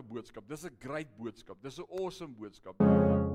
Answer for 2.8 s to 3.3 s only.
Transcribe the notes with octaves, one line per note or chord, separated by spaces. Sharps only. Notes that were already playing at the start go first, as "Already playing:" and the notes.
Already playing: F2 C#3 G#3 C#4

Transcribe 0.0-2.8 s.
boodskap. Dis 'n great boodskap. Dis 'n awesome boodskap.